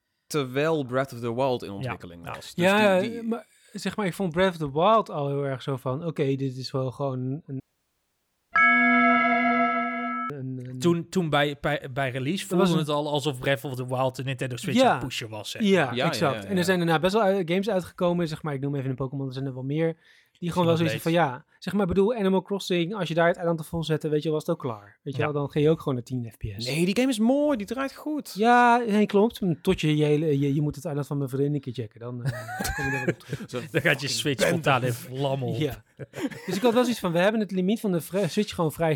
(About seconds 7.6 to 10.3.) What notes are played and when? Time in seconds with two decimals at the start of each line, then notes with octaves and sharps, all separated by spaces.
8.56 B3 F5 E6 G#6 C#7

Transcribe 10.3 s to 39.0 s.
een, een Toen, toen bij, bij, bij release voelde een- het al alsof Breath of the Wild de Nintendo Switch Ja. pushen was. Zeg. Ja, Ja, exact. ja, ja. En er zijn daarna best wel games uitgekomen, zeg maar, ik noem even een Pokémon, er zijn er wel meer, die gewoon wel zoiets van, ja, zeg maar, ik bedoel, Animal Crossing, als je daar het eiland te vol zette, weet je, was het ook klaar. Weet je Ja. wel, dan ga je ook gewoon naar 10 fps. Nee, die game is mooi, die draait goed. Ja, nee, klopt. Tot je, je, hele- je, je moet het eiland van mijn vriendin een keer checken, dan eh, kom je terug. Zo Dan gaat je Switch spontaan in vlammen op. Ja. Dus ik had wel zoiets van, we hebben het limiet van de Switch gewoon vrij